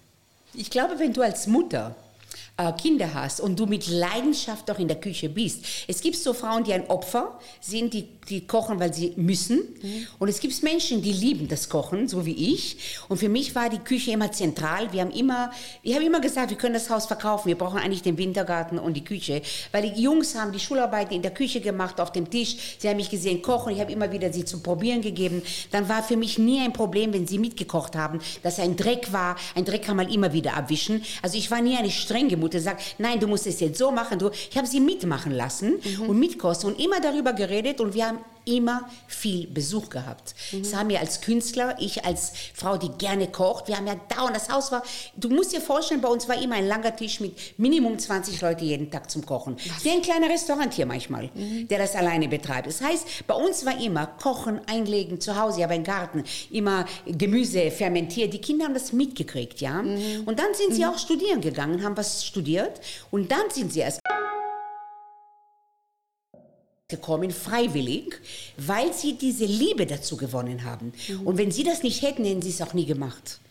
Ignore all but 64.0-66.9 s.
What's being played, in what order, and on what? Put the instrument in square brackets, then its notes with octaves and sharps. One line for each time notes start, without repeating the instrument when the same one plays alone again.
[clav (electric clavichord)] G#4 F#5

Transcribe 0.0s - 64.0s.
Ich glaube, wenn du als Mutter äh, Kinder hast und du mit Leidenschaft auch in der Küche bist. Es gibt so Frauen, die ein Opfer sind, die, die kochen, weil sie müssen. Und es gibt Menschen, die lieben das Kochen, so wie ich. Und für mich war die Küche immer zentral. Wir haben immer, ich habe immer gesagt, wir können das Haus verkaufen. Wir brauchen eigentlich den Wintergarten und die Küche. Weil die Jungs haben die Schularbeiten in der Küche gemacht, auf dem Tisch. Sie haben mich gesehen kochen. Ich habe immer wieder sie zum Probieren gegeben. Dann war für mich nie ein Problem, wenn sie mitgekocht haben, dass ein Dreck war. Ein Dreck kann man immer wieder abwischen. Also ich war nie eine strenge Mutter, sagt, nein, du musst es jetzt so machen. Du, ich habe sie mitmachen lassen und mitkosten und immer darüber geredet und wir haben um, immer viel Besuch gehabt. Das haben wir als Künstler, ich als Frau, die gerne kocht, wir haben ja dauernd, das Haus war, du musst dir vorstellen, bei uns war immer ein langer Tisch mit Minimum 20 Leute jeden Tag zum Kochen. Wie ein kleiner Restaurant hier manchmal, der das alleine betreibt. Das heißt, bei uns war immer Kochen, Einlegen, zu Hause, habe einen Garten, immer Gemüse fermentiert. Die Kinder haben das mitgekriegt, ja. Und dann sind sie auch studieren gegangen, haben was studiert und dann sind sie erst